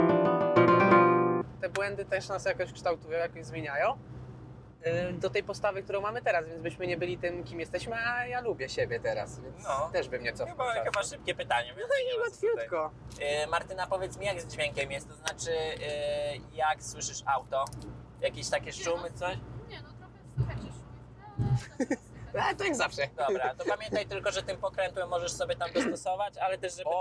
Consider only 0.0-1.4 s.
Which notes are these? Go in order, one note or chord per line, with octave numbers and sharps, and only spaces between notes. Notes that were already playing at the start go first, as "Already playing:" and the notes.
Already playing: E3 F3 F4 G4
D4
B3
D4
B2 F3 F4
B2 F3 F4
G3 G4
F3 B3 F4